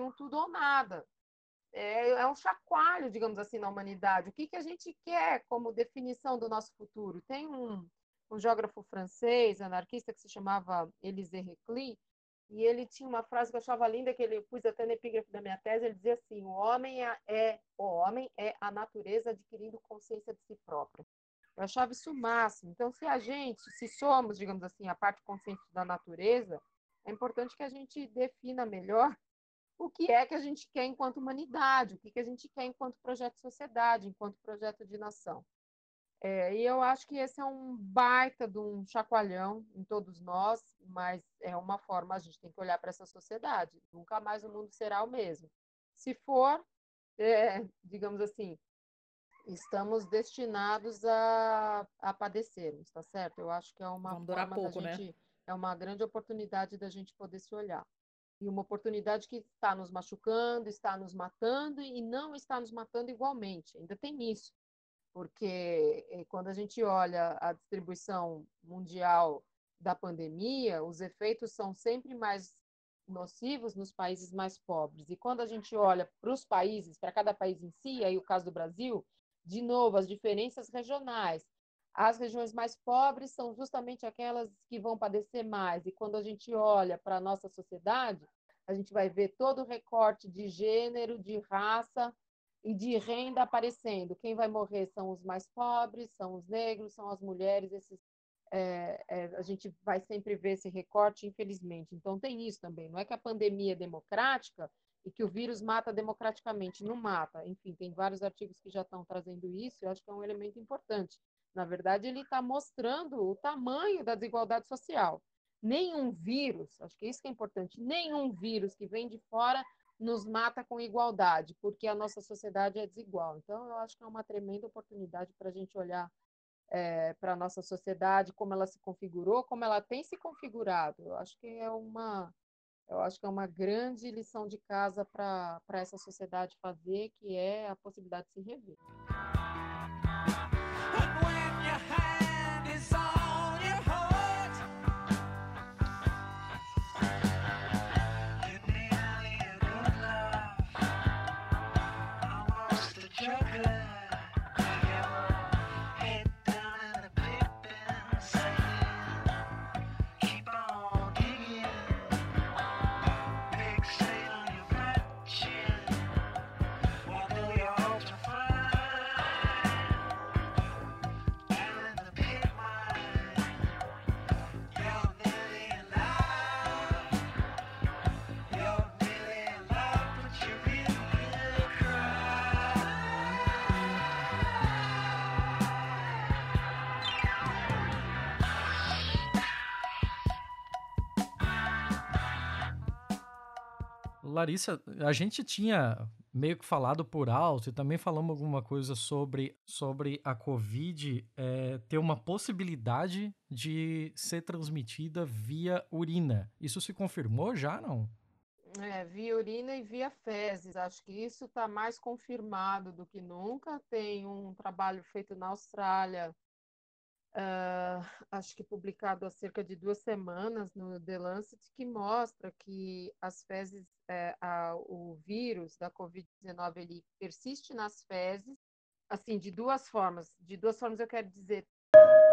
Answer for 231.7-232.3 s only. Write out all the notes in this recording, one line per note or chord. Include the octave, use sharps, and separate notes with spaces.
D#5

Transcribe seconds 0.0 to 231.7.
um tudo ou nada. É, é, um chacoalho, digamos assim, na humanidade. O que, que a gente quer como definição do nosso futuro? Tem um, um geógrafo francês, anarquista, que se chamava Élisée Reclus, e ele tinha uma frase que eu achava linda, que ele pus até no epígrafe da minha tese, ele dizia assim, o homem é, é, o homem é a natureza adquirindo consciência de si própria. Eu achava isso o máximo. Então, se a gente, se somos, digamos assim, a parte consciente da natureza, é importante que a gente defina melhor o que é que a gente quer enquanto humanidade, o que, que a gente quer enquanto projeto de sociedade, enquanto projeto de nação. É, e eu acho que esse é um baita de um chacoalhão em todos nós, mas é uma forma, a gente tem que olhar para essa sociedade. Nunca mais o mundo será o mesmo. Se for, é, digamos assim, estamos destinados a, a padecermos, tá certo? Eu acho que é uma Vamos durar pouco, né? gente, né? É uma grande oportunidade da gente poder se olhar. E uma oportunidade que está nos machucando, está nos matando e não está nos matando igualmente. Ainda tem isso porque eh, quando a gente olha a distribuição mundial da pandemia, os efeitos são sempre mais nocivos nos países mais pobres. E quando a gente olha para os países, para cada país em si, aí o caso do Brasil, de novo, as diferenças regionais. As regiões mais pobres são justamente aquelas que vão padecer mais. E quando a gente olha para a nossa sociedade, a gente vai ver todo o recorte de gênero, de raça, e de renda aparecendo. Quem vai morrer são os mais pobres, são os negros, são as mulheres. Esses, é, é, a gente vai sempre ver esse recorte, infelizmente. Então, tem isso também. Não é que a pandemia é democrática e que o vírus mata democraticamente. Não mata. Enfim, tem vários artigos que já estão trazendo isso. Eu acho que é um elemento importante. Na verdade, ele está mostrando o tamanho da desigualdade social. Nenhum vírus, acho que isso que é importante, nenhum vírus que vem de fora nos mata com igualdade, porque a nossa sociedade é desigual. Então, eu acho que é uma tremenda oportunidade para a gente olhar é, para a nossa sociedade, como ela se configurou, como ela tem se configurado. Eu acho que é uma, eu acho que é uma grande lição de casa para essa sociedade fazer, que é a possibilidade de se rever. Larissa, a gente tinha meio que falado por alto e também falamos alguma coisa sobre, sobre a Covid é, ter uma possibilidade de ser transmitida via urina. Isso se confirmou já, não? É, via urina e via fezes. Acho que isso está mais confirmado do que nunca. Tem um trabalho feito na Austrália Uh, acho que publicado há cerca de duas semanas no The Lancet, que mostra que as fezes, é, o vírus da Covid-19, ele persiste nas fezes, assim, de duas formas. De duas formas eu quero dizer,